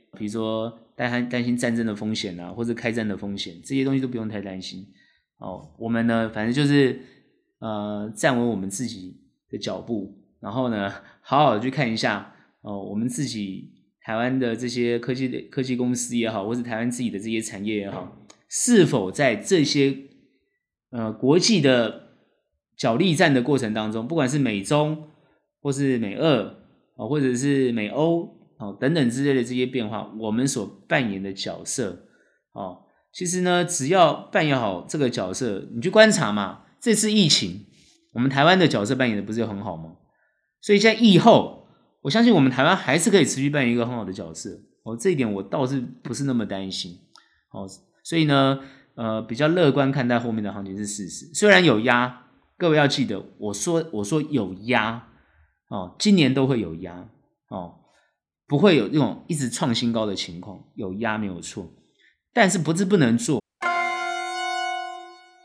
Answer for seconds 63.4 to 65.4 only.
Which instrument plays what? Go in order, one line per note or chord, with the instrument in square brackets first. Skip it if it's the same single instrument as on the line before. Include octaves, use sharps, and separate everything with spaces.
[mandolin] F4 F5 [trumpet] F#5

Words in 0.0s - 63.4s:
比如说担担心战争的风险啊，或者开战的风险，这些东西都不用太担心。哦，我们呢，反正就是。呃，站稳我们自己的脚步，然后呢，好好的去看一下哦、我们自己台湾的这些科技科技公司也好，或是台湾自己的这些产业也好，是否在这些呃国际的角力战的过程当中，不管是美中或是美俄啊、或者是美欧哦、等等之类的这些变化，我们所扮演的角色哦、其实呢，只要扮演好这个角色，你去观察嘛。这次疫情，我们台湾的角色扮演的不是很好吗？所以在疫后，我相信我们台湾还是可以持续扮演一个很好的角色。哦，这一点我倒是不是那么担心。哦，所以呢，呃，比较乐观看待后面的行情是事实。虽然有压，各位要记得，我说我说有压，哦，今年都会有压，哦，不会有那种一直创新高的情况，有压没有错。但是不是不能做？